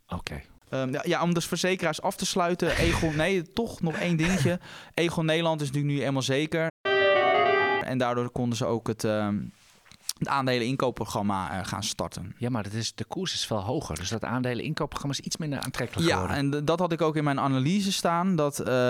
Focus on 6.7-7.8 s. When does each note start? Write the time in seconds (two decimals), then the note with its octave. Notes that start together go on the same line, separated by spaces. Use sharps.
6.85 G4 D#5
7.00 D5
7.15 F#4 D#5
7.25 E5
7.34 G#4 F5
7.45 G4
7.60 G#5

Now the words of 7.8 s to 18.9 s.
En daardoor konden ze ook het, ehm het aandelen-inkoopprogramma eh, gaan starten. Ja, maar dat is, de koers is veel hoger. Dus dat aandelen inkoopprogramma is iets minder aantrekkelijk Ja, geworden. en d- dat had ik ook in mijn analyse staan. Dat eh,